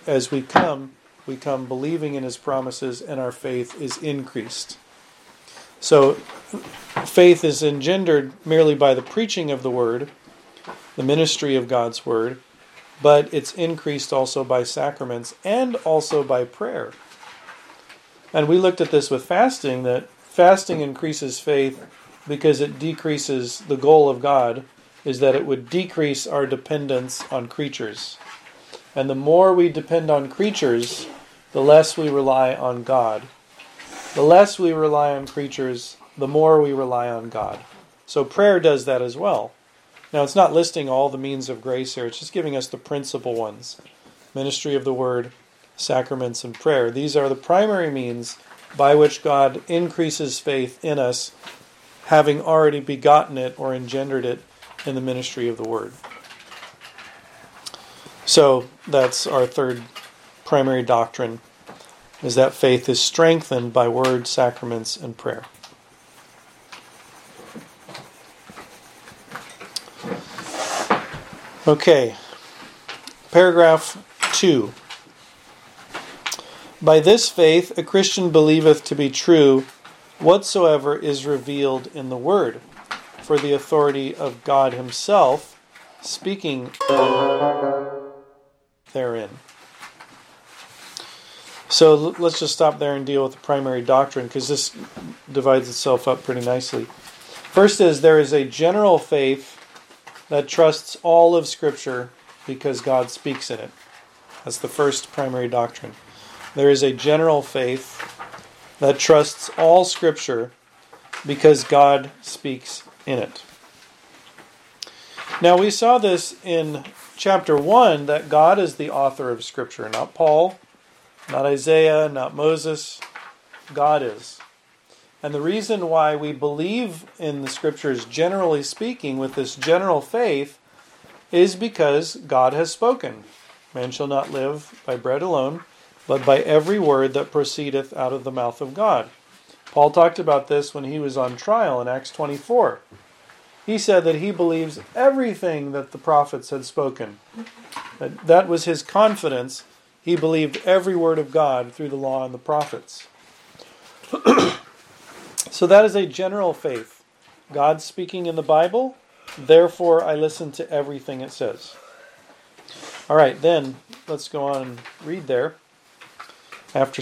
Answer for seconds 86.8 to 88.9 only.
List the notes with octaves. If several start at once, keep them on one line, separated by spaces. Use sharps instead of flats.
C#5
C#3 C5
C3 B4
C#3
D3
C#3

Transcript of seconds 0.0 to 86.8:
as we come, we come believing in His promises and our faith is increased. So, faith is engendered merely by the preaching of the Word, the ministry of God's Word, but it's increased also by sacraments and also by prayer. And we looked at this with fasting that fasting increases faith because it decreases the goal of God is that it would decrease our dependence on creatures. And the more we depend on creatures, the less we rely on God. The less we rely on creatures, the more we rely on God. So prayer does that as well. Now, it's not listing all the means of grace here, it's just giving us the principal ones ministry of the word, sacraments, and prayer. These are the primary means by which God increases faith in us, having already begotten it or engendered it in the ministry of the word. So that's our third primary doctrine is that faith is strengthened by word, sacraments, and prayer. Okay, paragraph 2. By this faith a Christian believeth to be true whatsoever is revealed in the Word, for the authority of God Himself speaking